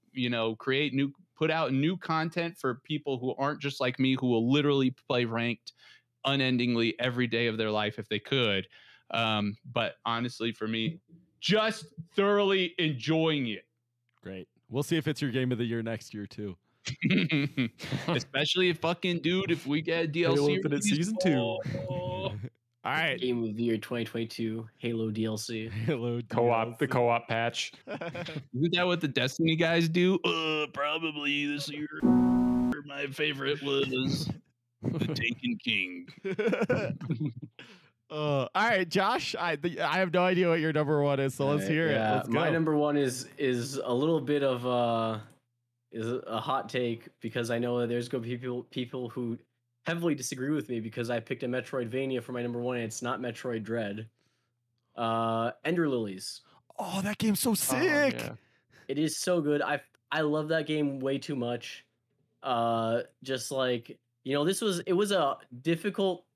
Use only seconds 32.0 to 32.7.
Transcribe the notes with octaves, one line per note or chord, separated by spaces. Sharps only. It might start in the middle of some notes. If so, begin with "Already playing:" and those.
B2 F#3 B3